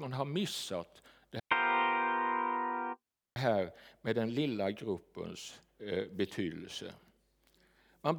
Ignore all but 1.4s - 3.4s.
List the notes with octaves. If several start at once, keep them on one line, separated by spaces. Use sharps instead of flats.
B3 F4 G4 A#4 C5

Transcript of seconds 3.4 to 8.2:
här med den lilla gruppens eh, betydelse. Man